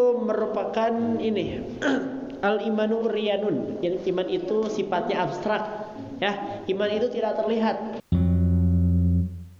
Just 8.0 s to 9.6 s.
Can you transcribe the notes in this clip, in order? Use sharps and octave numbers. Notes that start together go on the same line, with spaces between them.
F2 F#3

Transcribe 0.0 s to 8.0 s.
merupakan ini al imanu riyanun. Yang iman itu sifatnya abstrak. Ya, iman itu tidak terlihat.